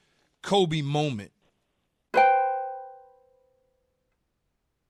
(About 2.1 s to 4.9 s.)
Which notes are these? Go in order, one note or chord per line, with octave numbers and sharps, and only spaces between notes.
B4 C5 G5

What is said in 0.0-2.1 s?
Kobe moment?